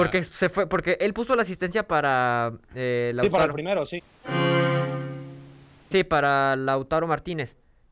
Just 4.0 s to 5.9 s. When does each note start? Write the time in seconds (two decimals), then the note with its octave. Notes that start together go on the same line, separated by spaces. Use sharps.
4.25 C#3 F3 C4